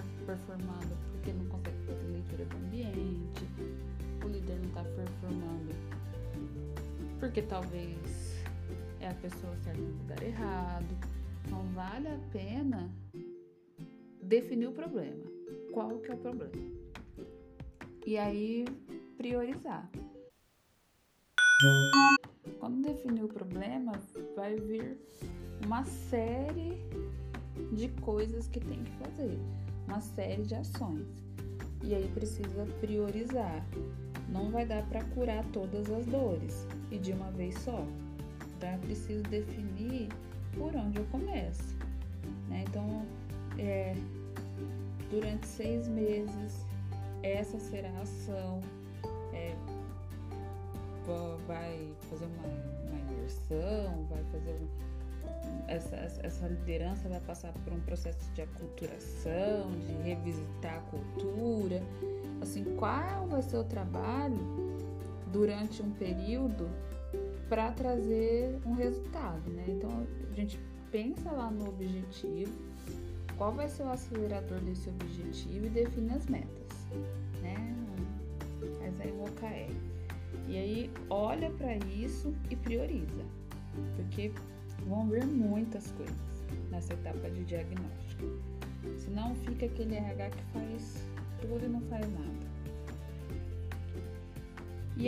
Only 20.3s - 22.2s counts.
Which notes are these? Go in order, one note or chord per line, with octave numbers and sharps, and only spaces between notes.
F#6
C#3 G7
C#4 C#6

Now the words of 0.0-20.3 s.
performando porque não consegue fazer leitura do ambiente. O líder não está performando porque talvez a pessoa certa no lugar errado. Então vale a pena definir o problema. Qual que é o problema? E aí priorizar.